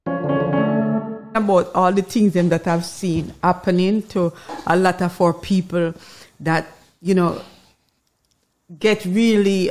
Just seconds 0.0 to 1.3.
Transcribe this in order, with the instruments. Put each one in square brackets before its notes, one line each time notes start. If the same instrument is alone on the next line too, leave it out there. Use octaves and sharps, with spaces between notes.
[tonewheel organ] F3 [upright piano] C#4
[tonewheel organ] D3 [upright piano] C#4
[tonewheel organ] D3
[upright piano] C#4
[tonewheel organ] A3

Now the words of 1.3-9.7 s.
about all the things that I've seen happening to a lot of our people that, you know, get really